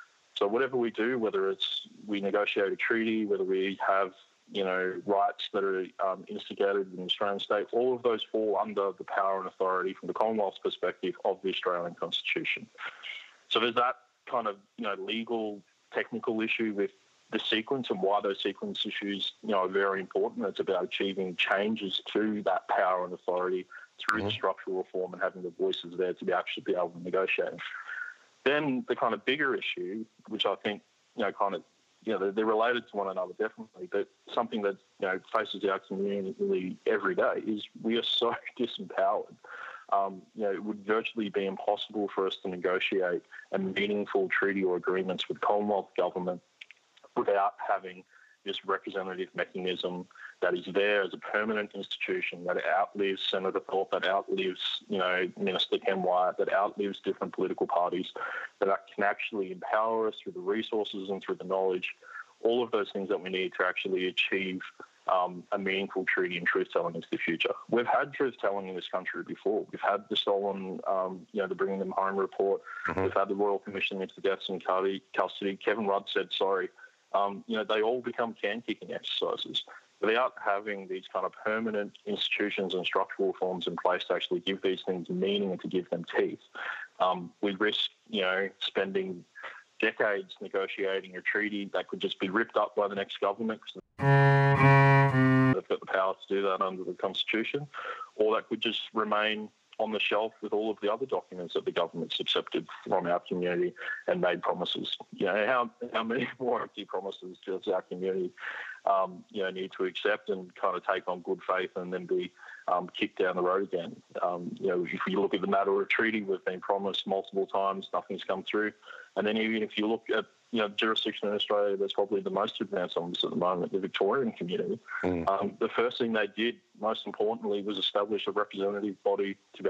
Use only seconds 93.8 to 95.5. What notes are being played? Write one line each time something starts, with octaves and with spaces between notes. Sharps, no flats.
C#3
C#3
C3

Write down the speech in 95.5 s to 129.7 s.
they've got the power to do that under the Constitution, or that could just remain on the shelf with all of the other documents that the government's accepted from our community and made promises. You know, how, how many more empty promises does our community, um, you know, need to accept and kind of take on good faith and then be um, kicked down the road again? Um, you know, if you look at the Mattawa Treaty, we've been promised multiple times, nothing's come through. And then even if you look at you know, jurisdiction in Australia that's probably the most advanced on this at the moment, the Victorian community. Mm. Um, the first thing they did, most importantly, was establish a representative body to be